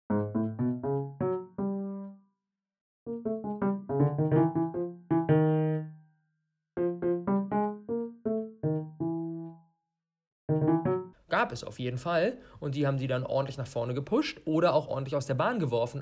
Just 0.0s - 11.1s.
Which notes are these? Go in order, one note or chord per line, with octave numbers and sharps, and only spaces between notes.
G#2
A2
B2
C#3
F#3
G3
A#3
A3
G#3
G3
C#3
D3
D#3
D#3
E3
E3
F3
E3
D#3
F3
F3
G3
G#3
A#3
A3
D#3
E3
D#3
D#3
E3
F#3